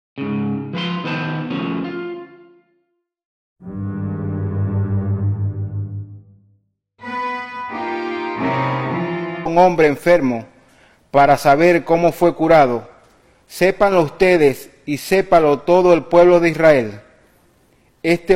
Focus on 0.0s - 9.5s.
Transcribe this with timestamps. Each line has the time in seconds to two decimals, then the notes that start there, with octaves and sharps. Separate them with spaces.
0.18 G#2 C#3
0.73 F3 B4 F5 C6
1.04 D#3 B3 B4 C5 G5 A5
1.50 D2 F3 C#4
1.84 F4
3.64 G#1 G2
7.00 B3 B4
7.69 A#3 D#4 F4 G4
8.37 C3 B3 C#4 D#4 E4 A#4
8.89 E3 F3 F4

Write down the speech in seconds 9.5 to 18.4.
un hombre enfermo para saber cómo fue curado, sépanlo ustedes y sépalo todo el pueblo de Israel. Este